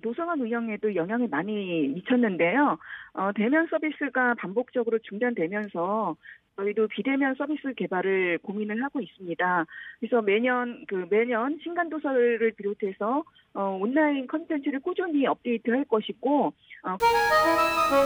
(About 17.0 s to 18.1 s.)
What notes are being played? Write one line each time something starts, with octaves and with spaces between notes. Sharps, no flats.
A#4
G#5
D#5
E4
E6
D#6
C#4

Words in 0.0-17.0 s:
도서관 운영에도 영향을 많이 미쳤는데요. 어, 대면 서비스가 반복적으로 중단되면서 저희도 비대면 서비스 개발을 고민을 하고 있습니다. 그래서 매년 그 매년 신간 도서를 비롯해서 어, 온라인 컨텐츠를 꾸준히 업데이트할 것이고 어,